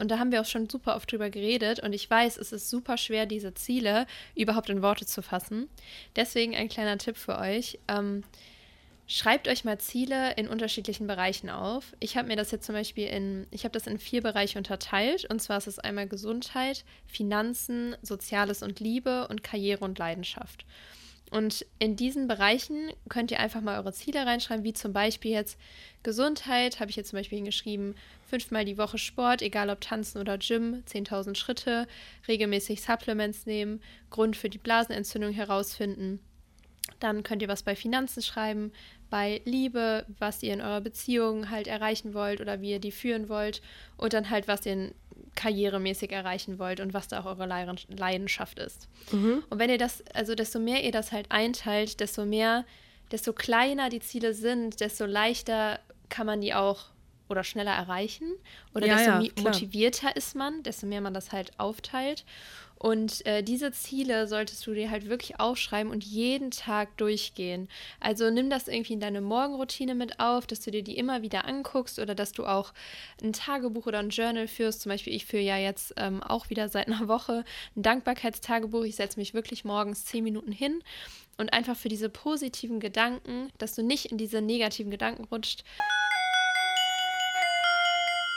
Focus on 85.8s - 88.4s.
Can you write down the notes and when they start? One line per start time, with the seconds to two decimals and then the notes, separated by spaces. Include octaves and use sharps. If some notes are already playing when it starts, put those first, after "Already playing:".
Already playing: G#5
85.90 F#6
86.11 G#5 C7
86.16 F#5
86.34 F#6
86.55 F#5 C7
86.77 F#7
86.99 F#7
87.20 F#7
87.34 F#5
87.42 F5 C7
87.64 F6
87.85 F#7
88.08 C7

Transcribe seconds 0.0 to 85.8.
Und da haben wir auch schon super oft drüber geredet und ich weiß, es ist super schwer, diese Ziele überhaupt in Worte zu fassen. Deswegen ein kleiner Tipp für euch. Ähm, Schreibt euch mal Ziele in unterschiedlichen Bereichen auf. Ich habe mir das jetzt zum Beispiel in, ich habe das in vier Bereiche unterteilt. Und zwar ist es einmal Gesundheit, Finanzen, Soziales und Liebe und Karriere und Leidenschaft. Und in diesen Bereichen könnt ihr einfach mal eure Ziele reinschreiben, wie zum Beispiel jetzt Gesundheit, habe ich jetzt zum Beispiel hingeschrieben, fünfmal die Woche Sport, egal ob Tanzen oder Gym, 10.000 Schritte, regelmäßig Supplements nehmen, Grund für die Blasenentzündung herausfinden. Dann könnt ihr was bei Finanzen schreiben, bei Liebe, was ihr in eurer Beziehung halt erreichen wollt oder wie ihr die führen wollt und dann halt, was ihr karrieremäßig erreichen wollt und was da auch eure Leidenschaft ist. Mhm. Und wenn ihr das, also desto mehr ihr das halt einteilt, desto mehr, desto kleiner die Ziele sind, desto leichter kann man die auch oder schneller erreichen oder ja, desto ja, motivierter ist man, desto mehr man das halt aufteilt. Und äh, diese Ziele solltest du dir halt wirklich aufschreiben und jeden Tag durchgehen. Also nimm das irgendwie in deine Morgenroutine mit auf, dass du dir die immer wieder anguckst oder dass du auch ein Tagebuch oder ein Journal führst. Zum Beispiel, ich führe ja jetzt ähm, auch wieder seit einer Woche ein Dankbarkeitstagebuch. Ich setze mich wirklich morgens zehn Minuten hin und einfach für diese positiven Gedanken, dass du nicht in diese negativen Gedanken rutscht,